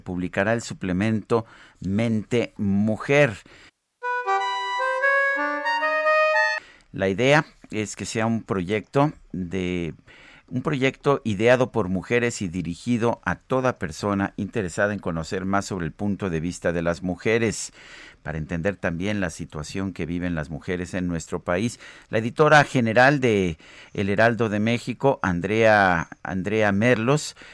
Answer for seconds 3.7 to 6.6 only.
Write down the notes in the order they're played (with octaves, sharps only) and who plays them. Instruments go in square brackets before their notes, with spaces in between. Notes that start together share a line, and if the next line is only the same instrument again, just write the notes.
[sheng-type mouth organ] B4
G4
B5
C5
C#5
D4
A#5
D#5
D#5
A5